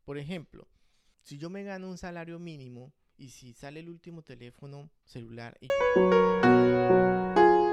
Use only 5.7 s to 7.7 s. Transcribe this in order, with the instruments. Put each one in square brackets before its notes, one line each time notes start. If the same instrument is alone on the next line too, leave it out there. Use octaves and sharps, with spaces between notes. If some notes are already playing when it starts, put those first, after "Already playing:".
Already playing: [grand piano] C#5
B4
[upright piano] F#3
[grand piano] A#4
[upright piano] B2 [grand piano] F#4
[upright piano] F#3
[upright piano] F4 [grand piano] G#4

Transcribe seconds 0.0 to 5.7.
Por ejemplo, si yo me gano un salario mínimo y si sale el último teléfono celular y